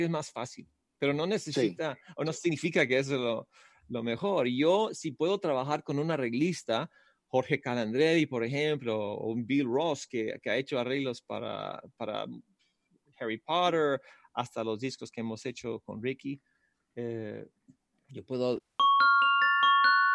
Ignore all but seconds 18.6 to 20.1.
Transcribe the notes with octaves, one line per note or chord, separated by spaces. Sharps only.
C#6
F6
F7
A6
C#6
F#6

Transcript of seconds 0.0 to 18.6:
es más fácil, pero no necesita o no significa que es lo, lo mejor. Yo, si puedo trabajar con un arreglista, Jorge Calandrelli, por ejemplo, o Bill Ross, que, ha hecho arreglos para, para, Harry Potter, hasta los discos que hemos hecho con Ricky. Eh, yo puedo